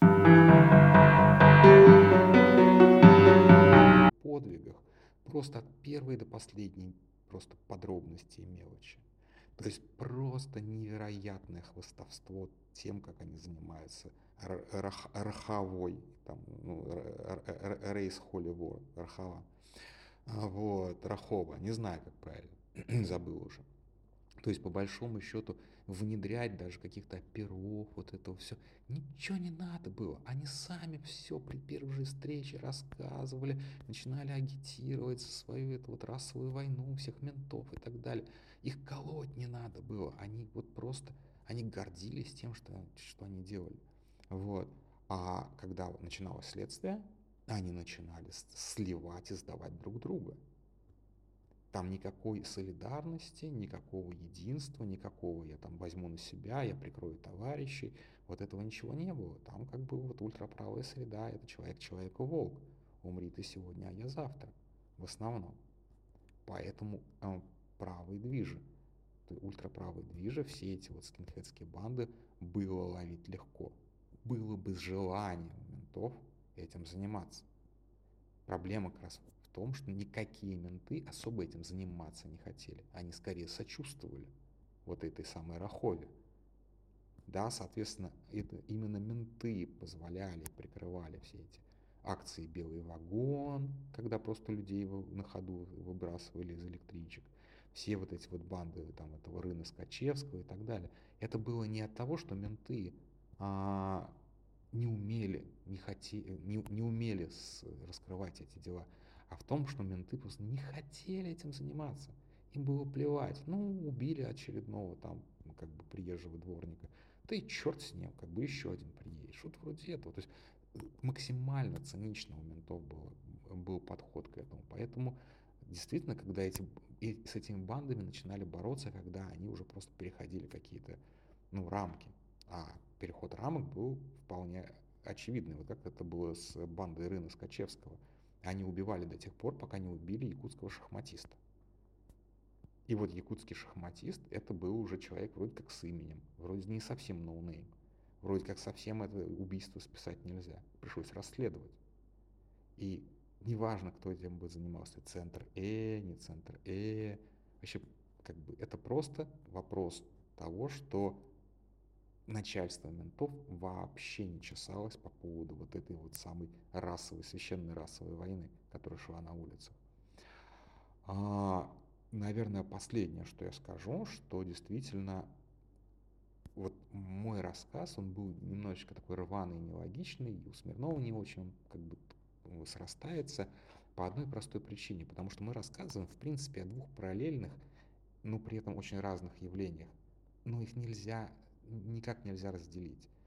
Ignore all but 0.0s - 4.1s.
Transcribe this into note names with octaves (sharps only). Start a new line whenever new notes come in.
G2
E3
G1
G1
G1
G1
G1
G3
G2
F#3
B3
F#3
F#4
G2
F#3
G2
B1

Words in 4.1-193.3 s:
подвигах просто от первой до последней просто подробности и мелочи. То есть просто невероятное хвостовство тем, как они занимаются раховой, там, ну, рейс Холли Вор, рахова. Вот, рахова, не знаю, как правильно. забыл уже. То есть, по большому счету, внедрять даже каких-то оперов, вот этого все. Ничего не надо было. Они сами все при первой же встрече рассказывали, начинали агитировать за свою эту вот расовую войну, всех ментов и так далее. Их колоть не надо было. Они вот просто, они гордились тем, что, что они делали. Вот. А когда начиналось следствие, они начинали сливать и сдавать друг друга. Там никакой солидарности, никакого единства, никакого я там возьму на себя, я прикрою товарищей. Вот этого ничего не было. Там как бы вот ультраправая среда, это человек человеку волк. Умри ты сегодня, а я завтра. В основном. Поэтому э, правые движи, ультраправые движи, все эти вот скинхедские банды было ловить легко. Было бы желание ментов этим заниматься. Проблема как раз в том, что никакие менты особо этим заниматься не хотели. Они скорее сочувствовали вот этой самой Рахове. Да, соответственно, это именно менты позволяли, прикрывали все эти акции «Белый вагон», когда просто людей на ходу выбрасывали из электричек, все вот эти вот банды там, этого Рына Скачевского и так далее. Это было не от того, что менты а, не умели, не, хотели, не, не умели с, раскрывать эти дела, а в том, что менты просто не хотели этим заниматься. Им было плевать. Ну, убили очередного там, как бы, приезжего дворника. Да и черт с ним, как бы еще один приедет. Что-то вроде этого. То есть э, максимально цинично у ментов был, был подход к этому. Поэтому действительно, когда эти, и с этими бандами начинали бороться, когда они уже просто переходили какие-то ну, рамки. А переход рамок был вполне очевидный. Вот как это было с бандой Рына Скачевского– они убивали до тех пор, пока не убили якутского шахматиста. И вот якутский шахматист, это был уже человек вроде как с именем, вроде не совсем no name. Вроде как совсем это убийство списать нельзя. Пришлось расследовать. И неважно, кто этим бы занимался, центр Э, не центр Э, вообще как бы это просто вопрос того, что начальство ментов вообще не чесалось по поводу вот этой вот самой расовой, священной расовой войны, которая шла на улицах. А, наверное, последнее, что я скажу, что действительно вот мой рассказ, он был немножечко такой рваный, нелогичный, и у Смирнова не очень как бы срастается по одной простой причине, потому что мы рассказываем, в принципе, о двух параллельных, но при этом очень разных явлениях. Но их нельзя никак нельзя разделить.